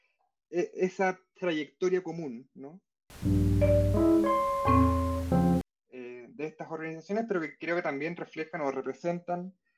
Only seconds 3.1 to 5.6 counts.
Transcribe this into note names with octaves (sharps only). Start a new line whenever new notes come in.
A#1 G2
D5
G#3 E4
C#5 C6
E2 A2 C4
C#3 F3 C4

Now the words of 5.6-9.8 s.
Eh, de estas organizaciones, pero que creo que también reflejan o representan